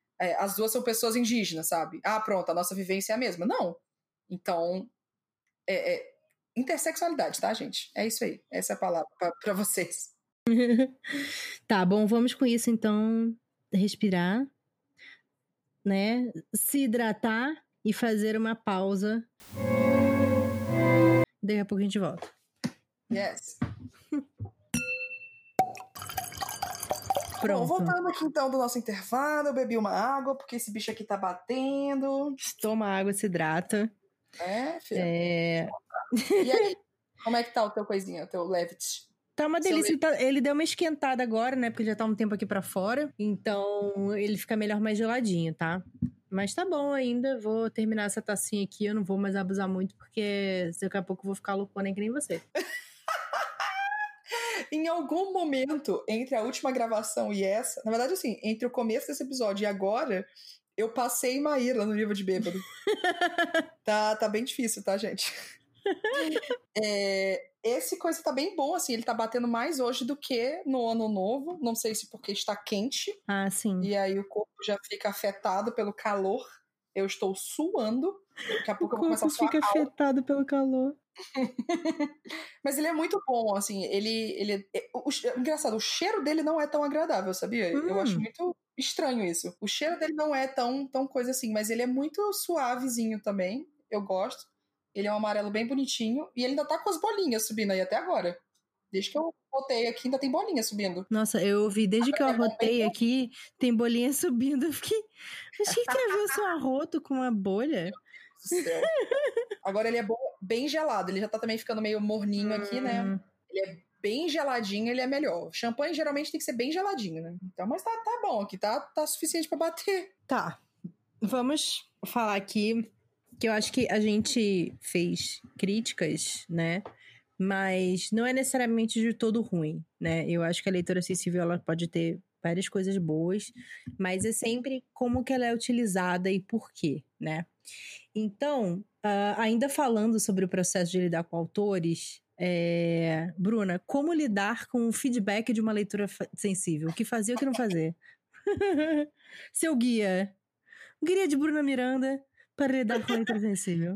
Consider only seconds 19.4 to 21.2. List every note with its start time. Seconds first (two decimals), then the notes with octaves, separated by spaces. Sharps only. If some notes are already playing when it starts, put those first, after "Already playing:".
19.53 G2 A#2 A3 C#4 C5 C#5
20.67 B2 G3 B3 E4 C5